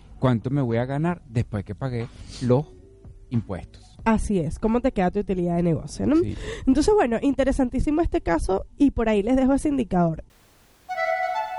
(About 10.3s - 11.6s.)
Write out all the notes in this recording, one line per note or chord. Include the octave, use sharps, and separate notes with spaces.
F#5
E5
F#5
F#5
A5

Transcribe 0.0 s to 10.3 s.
cuánto me voy a ganar después que pagué los impuestos. Así es, cómo te queda tu utilidad de negocio, ¿no? Sí. Entonces, bueno, interesantísimo este caso y por ahí les dejo ese indicador.